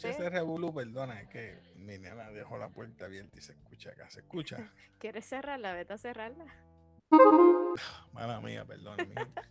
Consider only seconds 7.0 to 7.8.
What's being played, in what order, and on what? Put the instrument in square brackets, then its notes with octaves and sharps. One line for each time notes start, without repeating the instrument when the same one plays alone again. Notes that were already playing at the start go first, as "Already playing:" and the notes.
[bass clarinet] D#4
C5
G#4
D#4
F4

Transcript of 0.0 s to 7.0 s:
escucha ese revolú, perdona, es que mi nena dejó la puerta abierta y se escucha acá. Se escucha. quieres cerrarla, vete a cerrarla.